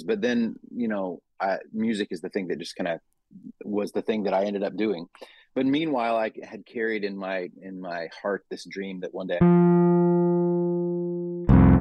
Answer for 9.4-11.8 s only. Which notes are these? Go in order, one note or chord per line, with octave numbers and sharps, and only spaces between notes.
F3
C2 F2